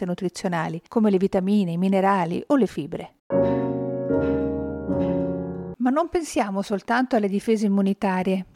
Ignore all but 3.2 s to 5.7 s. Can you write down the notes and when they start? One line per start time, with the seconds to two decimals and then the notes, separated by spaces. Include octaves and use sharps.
3.30 C3 F#3 A#3 C#4 C#5
4.09 D#2 C#3 G#3 D#4 A#4
4.88 F2 C#3 F#3 C#4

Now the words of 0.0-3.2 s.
nutrizionali, come le vitamine, i minerali o le fibre.